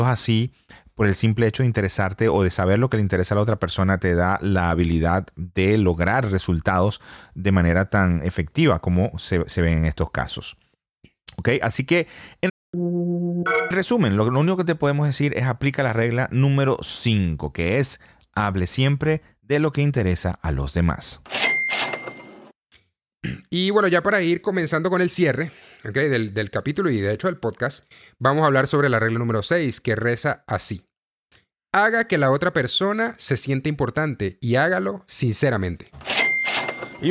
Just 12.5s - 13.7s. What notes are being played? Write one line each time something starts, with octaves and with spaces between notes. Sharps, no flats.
F3
A#4 E5 F#5 C#6